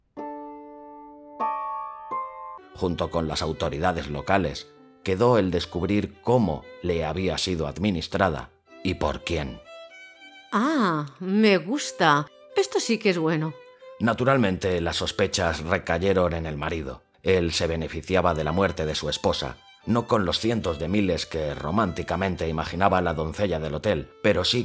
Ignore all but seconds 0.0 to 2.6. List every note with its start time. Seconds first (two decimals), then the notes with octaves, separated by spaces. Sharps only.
0.17 D4 A4
1.40 C#5 D#5 A5 D6
2.11 C5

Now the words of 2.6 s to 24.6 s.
junto con las autoridades locales, quedó el descubrir cómo le había sido administrada y por quién. Ah, me gusta. Esto sí que es bueno. Naturalmente, las sospechas recayeron en el marido. Él se beneficiaba de la muerte de su esposa, no con los cientos de miles que románticamente imaginaba la doncella del hotel, pero sí